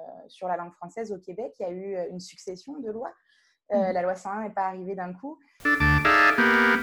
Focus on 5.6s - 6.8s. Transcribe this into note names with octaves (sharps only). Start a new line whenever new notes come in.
D4 A4
D2 A5 D6
D#4 G#4 A4 D5 E5 F5
A#3 B3 G4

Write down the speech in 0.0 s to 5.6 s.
sur la langue française au Québec, il y a eu une succession de lois. Mmh. La loi 101 n'est pas arrivée d'un coup.